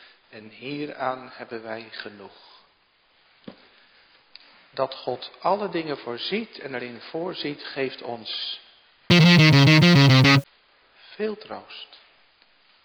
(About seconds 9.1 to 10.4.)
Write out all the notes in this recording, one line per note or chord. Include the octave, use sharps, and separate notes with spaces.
F3
D#3
F3
D#3
C#3
D#3
F3
C#3
C3
C#3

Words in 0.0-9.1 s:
En hieraan hebben wij genoeg. Dat God alle dingen voorziet en erin voorziet, geeft ons